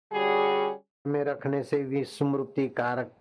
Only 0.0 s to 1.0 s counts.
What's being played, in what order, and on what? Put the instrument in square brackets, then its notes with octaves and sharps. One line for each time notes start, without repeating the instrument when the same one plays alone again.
[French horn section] D3 G3 C#4 F#4 G#4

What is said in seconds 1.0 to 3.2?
में रखने से विस्मृति कारक